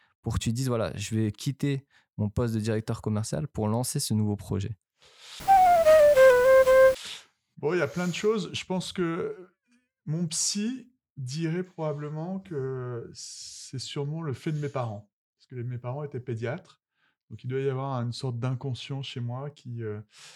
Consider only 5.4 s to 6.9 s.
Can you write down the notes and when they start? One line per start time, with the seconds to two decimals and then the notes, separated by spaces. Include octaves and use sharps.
5.48 G5
5.57 F#5
5.66 F5
5.76 E5
5.85 D#5
6.00 D5
6.15 C5
6.30 B4
6.45 C5
6.66 C5